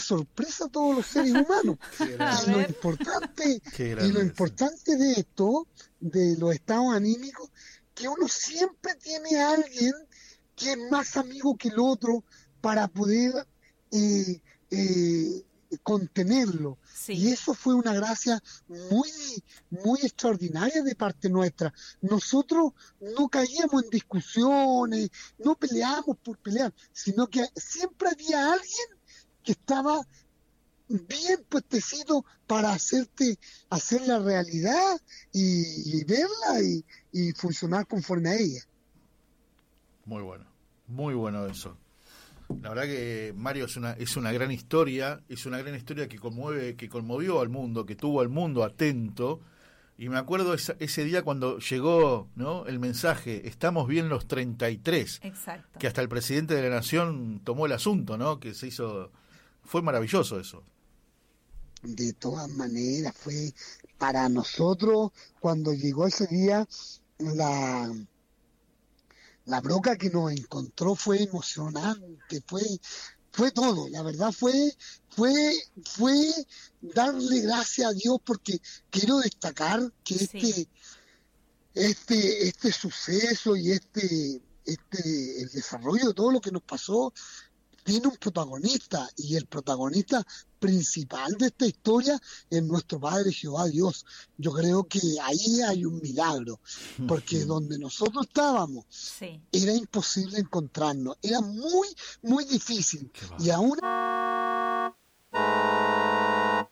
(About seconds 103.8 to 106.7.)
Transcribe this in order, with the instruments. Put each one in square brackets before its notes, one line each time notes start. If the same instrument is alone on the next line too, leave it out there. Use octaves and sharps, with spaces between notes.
[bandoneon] A#3 F#4
G#2 G#3 A3 B4 A#5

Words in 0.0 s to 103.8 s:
sorpresa todos los seres humanos y lo importante y lo importante de esto de los estados anímicos que uno siempre tiene a alguien que es más amigo que el otro para poder eh, eh, contenerlo. Y eso fue una gracia muy muy extraordinaria de parte nuestra. Nosotros no caíamos en discusiones no peleábamos por pelear sino que siempre había alguien que estaba bien puestecito para hacerte hacer la realidad y, y verla y, y funcionar conforme a ella. Muy bueno, muy bueno eso. La verdad que Mario es una es una gran historia, es una gran historia que conmueve, que conmovió al mundo, que tuvo al mundo atento. Y me acuerdo esa- ese día cuando llegó, ¿no? El mensaje, estamos bien los 33, Exacto. que hasta el presidente de la nación tomó el asunto, ¿no? Que se hizo fue maravilloso eso. de todas maneras fue para nosotros cuando llegó ese día la la broca que nos encontró fue emocionante fue fue todo la verdad fue fue fue darle gracias a Dios porque quiero destacar que este este este suceso y este este el desarrollo de todo lo que nos pasó tiene un protagonista y el protagonista principal de esta historia es nuestro Padre Jehová Dios. Yo creo que ahí hay un milagro, porque donde nosotros estábamos Sí. era imposible encontrarnos, era muy, muy difícil y aún